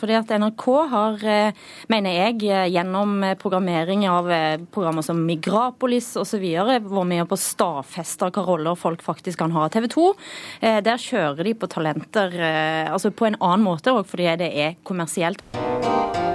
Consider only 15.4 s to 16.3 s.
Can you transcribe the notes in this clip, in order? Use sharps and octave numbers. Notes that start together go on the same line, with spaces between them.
B2 D3 D#3 A3
G#3 A#3 D4 D#4 F#4 G4
F3 G3 C#4 D4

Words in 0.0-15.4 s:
Fordi at NRK har, eh, mener jeg, eh, gjennom eh, programmering av programmer som Migrapolis osv., vært med på å stadfeste hvilke roller folk faktisk kan ha. TV 2, eh, der kjører de på talenter altså på en annen måte òg, fordi det er kommersielt.